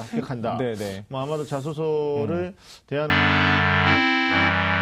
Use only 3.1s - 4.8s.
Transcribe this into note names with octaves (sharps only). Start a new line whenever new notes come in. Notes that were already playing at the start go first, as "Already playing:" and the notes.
Already playing: F#2 D3 G3 B3 D4
C4 E4
F#2 E3 G3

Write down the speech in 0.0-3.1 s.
합격한다. 네네. 뭐 아마도 자소서를 대한